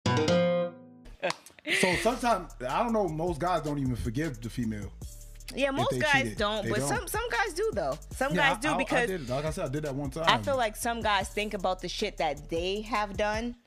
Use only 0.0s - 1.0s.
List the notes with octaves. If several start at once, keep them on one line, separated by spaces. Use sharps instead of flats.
B2
D#3
F3